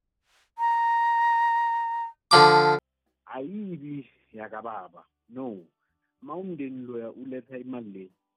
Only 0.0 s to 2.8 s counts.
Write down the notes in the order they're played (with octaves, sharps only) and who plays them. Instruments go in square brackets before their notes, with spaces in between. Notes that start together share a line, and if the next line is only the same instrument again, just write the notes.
[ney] A#5
[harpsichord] D3 F3 D6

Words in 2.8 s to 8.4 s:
ayibi yakababa. No. Ma umndeni loya uletha imali le